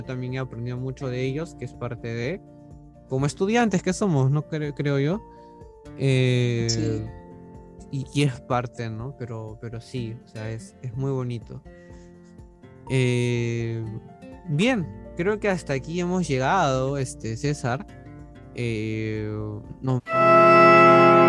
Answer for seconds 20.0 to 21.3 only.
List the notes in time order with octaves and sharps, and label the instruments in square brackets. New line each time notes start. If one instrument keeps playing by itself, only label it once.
[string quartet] C3 F3 G#3 [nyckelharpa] E5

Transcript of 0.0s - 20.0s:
también he aprendido mucho de ellos, que es parte de, como estudiantes que somos, ¿no? Creo, creo yo. Eh, y, es parte, ¿no? Pero, pero sí, o sea, es, es muy bonito. Eh, bien, creo que hasta aquí hemos llegado, este, César. no,